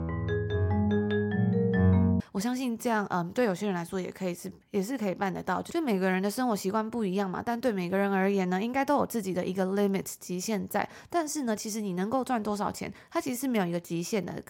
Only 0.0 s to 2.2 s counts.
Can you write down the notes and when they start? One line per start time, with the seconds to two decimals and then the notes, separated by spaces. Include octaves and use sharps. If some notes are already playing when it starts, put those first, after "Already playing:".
Already playing: E2
0.09 G#2
0.28 G#4
0.50 F#2 G#4
0.71 G#3
0.90 G#2 G#4
1.11 G#4
1.31 A#2 F#3
1.53 A#4
1.73 F#2 F#3
1.93 A#3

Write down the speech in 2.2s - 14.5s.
我相信这样，嗯，对有些人来说也可以是也是可以办得到。就每个人的生活习惯不一样嘛，但对每个人而言。也呢，应该都有自己的一个 limit 极限在，但是呢，其实你能够赚多少钱，它其实是没有一个极限的。